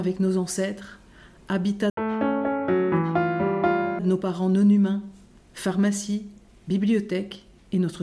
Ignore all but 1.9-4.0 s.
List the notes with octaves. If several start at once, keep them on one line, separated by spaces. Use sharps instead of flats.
A3
C#4
C#4
F#3
E3
F4
G3
F4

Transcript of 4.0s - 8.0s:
de nos parents non humains, pharmacie, bibliothèque et notre